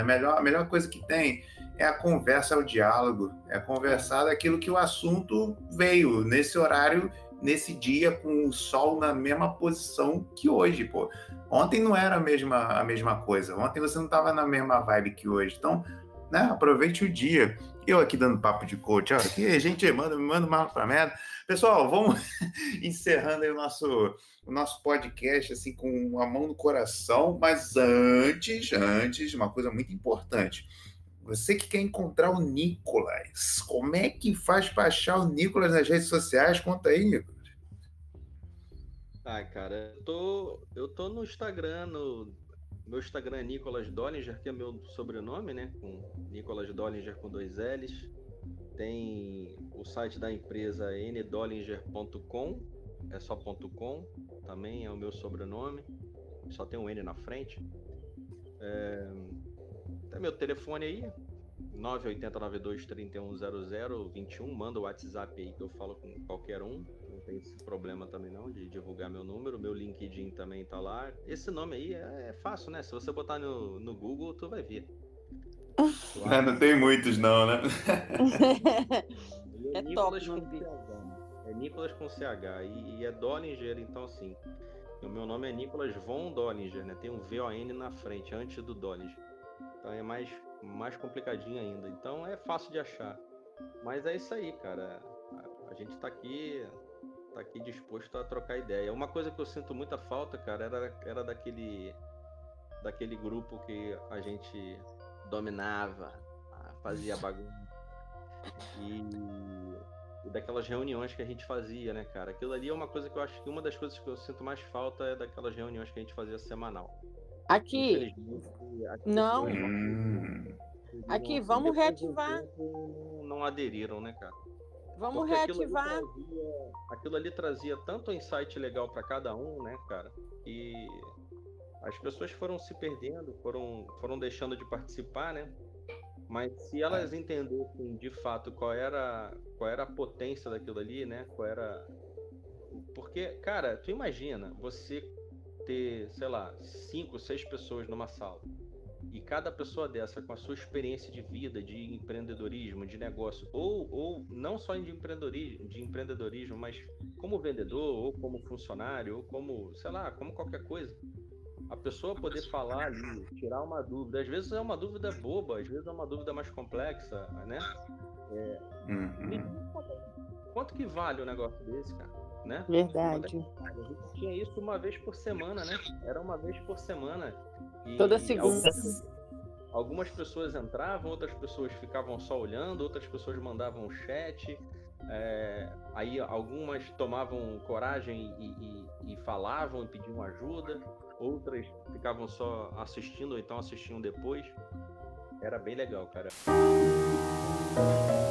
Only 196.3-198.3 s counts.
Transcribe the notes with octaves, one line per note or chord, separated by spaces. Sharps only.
E2 D#4 G4
D#3
D#3
E2
A#2 B4 D#5
A#2 C#5 E5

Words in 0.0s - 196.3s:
É melhor, a melhor coisa que tem é a conversa, é o diálogo, é conversar daquilo que o assunto veio nesse horário, nesse dia, com o sol na mesma posição que hoje, pô. Ontem não era a mesma, a mesma coisa. Ontem você não estava na mesma vibe que hoje. Então, né, aproveite o dia. Eu aqui dando papo de coach, ó, que gente manda, manda mal pra merda. Pessoal, vamos encerrando o nosso, o nosso podcast assim com a mão no coração, mas antes, antes, uma coisa muito importante. Você que quer encontrar o Nicolas, como é que faz para achar o Nicolas nas redes sociais? Conta aí, Nicolas. Ah, cara, eu tô, eu tô no Instagram, no meu Instagram é Nicolas Dollinger, que é meu sobrenome, né? Com Nicolas Dollinger com dois L's. Tem o site da empresa ndollinger.com, é só .com, também é o meu sobrenome, só tem um N na frente. É, tem meu telefone aí, 98092310021, manda o WhatsApp aí que eu falo com qualquer um, tem esse problema também não de divulgar meu número, meu LinkedIn também tá lá. Esse nome aí é, é fácil, né? Se você botar no, no Google, tu vai ver. É, não tem muitos, não, né? é, é Nicolas top, com CH. É Nicolas com CH e, e é Dollinger, então assim. O meu nome é Nicolas von Dollinger, né? Tem um V-O-N na frente, antes do Dollinger. Então é mais, mais complicadinho ainda. Então é fácil de achar. Mas é isso aí, cara. A, a gente tá aqui, tá aqui disposto a trocar ideia. Uma coisa que eu sinto muita falta, cara, era, era daquele, daquele grupo que a gente dominava, fazia bagunça. E, e, daquelas reuniões que a gente fazia, né, cara? Aquilo ali é uma coisa que eu acho que uma das coisas que eu sinto mais falta é daquelas reuniões que a gente fazia semanal. Aqui. Não. Hum. Aqui, vamos reativar. Não aderiram, né, cara? Vamos Porque reativar. Aquilo ali, trazia, aquilo ali trazia tanto insight legal para cada um, né, cara? E as pessoas foram se perdendo, foram, foram deixando de participar, né? Mas se elas entendessem de fato qual era, qual era a potência daquilo ali, né? Qual era. Porque, cara, tu imagina você ter, sei lá, cinco, seis pessoas numa sala. E cada pessoa dessa com a sua experiência de vida, de empreendedorismo, de negócio, ou, ou não só de empreendedorismo, de empreendedorismo, mas como vendedor, ou como funcionário, ou como, sei lá, como qualquer coisa. A pessoa poder falar ali, tirar uma dúvida, às vezes é uma dúvida boba, às vezes é uma dúvida mais complexa, né? É, uhum. quanto, que vale o um negócio desse, cara? né? Verdade. A gente tinha isso uma vez por semana, né? Era uma vez por semana. E Toda segunda. Algumas, algumas, pessoas entravam, outras pessoas ficavam só olhando, outras pessoas mandavam chat. É, aí algumas tomavam coragem e, e, e, falavam e pediam ajuda, outras ficavam só assistindo ou então assistiam depois. Era bem legal, cara.